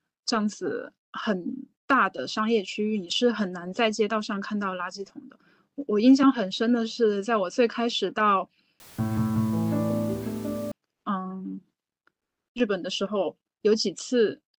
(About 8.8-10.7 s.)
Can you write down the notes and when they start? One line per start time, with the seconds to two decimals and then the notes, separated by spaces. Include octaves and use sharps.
8.98 A2
9.17 A2
9.36 A2
9.53 E3
9.72 D4
9.90 B3
10.08 G4
10.26 A3
10.45 D4